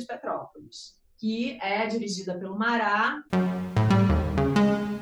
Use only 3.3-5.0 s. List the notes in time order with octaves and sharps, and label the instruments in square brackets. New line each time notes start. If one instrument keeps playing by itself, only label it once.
[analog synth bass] F#2
A2
G3
D#2
C#3
G#3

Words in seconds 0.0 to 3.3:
de Petrópolis que é dirigida pelo Mará,